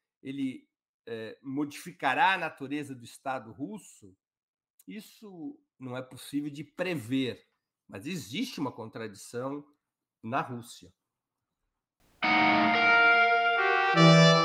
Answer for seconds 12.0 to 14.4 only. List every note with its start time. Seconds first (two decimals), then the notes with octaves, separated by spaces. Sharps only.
12.24 A2 D#4 F5 F#5
12.75 A#4
13.58 F#4 G4
13.96 E3 D5 E6